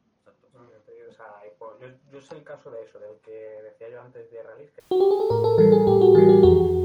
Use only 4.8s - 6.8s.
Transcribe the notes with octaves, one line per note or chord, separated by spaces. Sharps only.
F#4
G4
G#4
A4
A2 A#4
A4
E3 G3 A4
G#4
A2 G4
F#4
E3 G3 G#4
G4
F2 F#4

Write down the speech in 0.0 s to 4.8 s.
O sea, yo, yo sé el caso de eso, del que decía yo antes de Rallys, que